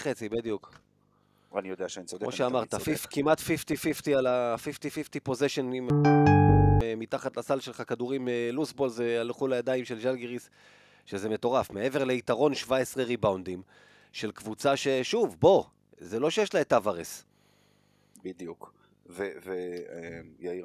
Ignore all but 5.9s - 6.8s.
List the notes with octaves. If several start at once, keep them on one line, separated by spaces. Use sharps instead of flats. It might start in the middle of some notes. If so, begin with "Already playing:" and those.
Already playing: D3
D3 G5
G2 G#5
G1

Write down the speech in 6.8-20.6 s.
אה, מתחת לסל שלך, כדורים loose ball, אה, זה הלכו לידיים של ז'לגיריס, שזה מטורף. מעבר ליתרון 17 ריבאונדים של קבוצה ששוב, בוא, זה לא שיש לה את טווארס. בדיוק. ויאיר